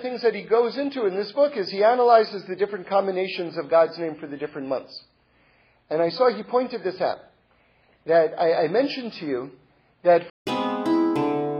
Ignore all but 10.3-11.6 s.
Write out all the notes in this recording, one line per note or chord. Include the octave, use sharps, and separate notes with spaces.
G#3 B3 C4
E4
D3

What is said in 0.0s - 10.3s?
things that he goes into in this book is he analyzes the different combinations of God's name for the different months. And I saw he pointed this out that I, I mentioned to you that